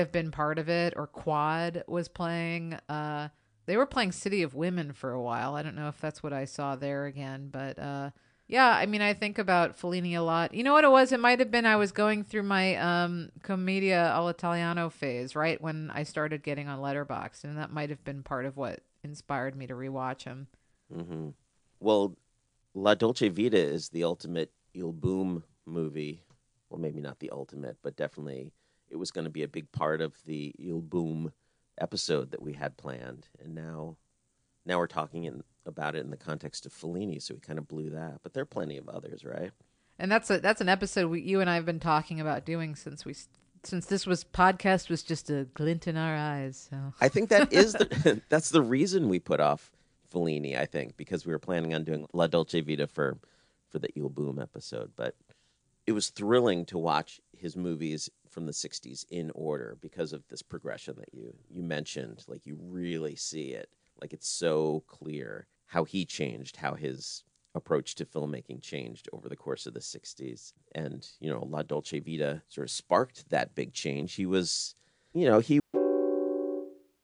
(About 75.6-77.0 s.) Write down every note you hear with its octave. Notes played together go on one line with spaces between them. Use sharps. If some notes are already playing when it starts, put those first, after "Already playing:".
D4 F#4 G4 B4 C#5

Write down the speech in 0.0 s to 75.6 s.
have been part of it. Or Quad was playing. Uh, they were playing City of Women for a while. I don't know if that's what I saw there again, but uh, Yeah, I mean, I think about Fellini a lot. You know what it was? It might have been I was going through my um, Commedia all'Italiano phase, right when I started getting on Letterboxd, and that might have been part of what inspired me to rewatch him. Well, La Dolce Vita is the ultimate Il Boom movie. Well, maybe not the ultimate, but definitely it was going to be a big part of the Il Boom episode that we had planned. And now, now we're talking in, about it in the context of Fellini, so we kind of blew that. But there are plenty of others, right? And that's a that's an episode we, you and I have been talking about doing since we since this was podcast was just a glint in our eyes. So I think that is the that's the reason we put off Fellini. I think because we were planning on doing La Dolce Vita for for the Il Boom episode, but it was thrilling to watch his movies from the '60s in order because of this progression that you you mentioned. Like you really see it, like it's so clear how he changed, how his approach to filmmaking changed over the course of the 60s and you know la dolce vita sort of sparked that big change he was you know, he